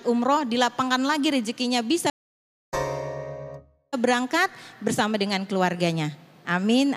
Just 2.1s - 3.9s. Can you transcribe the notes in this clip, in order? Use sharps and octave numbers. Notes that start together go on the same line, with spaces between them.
D2 C#3 D#4 C5 F5 A5